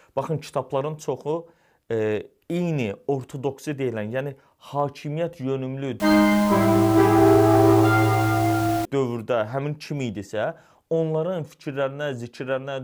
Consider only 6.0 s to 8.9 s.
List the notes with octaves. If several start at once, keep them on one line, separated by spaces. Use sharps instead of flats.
G#3 D#4 G6 C7
A2 G3 E4
E4 G4 G#4
F5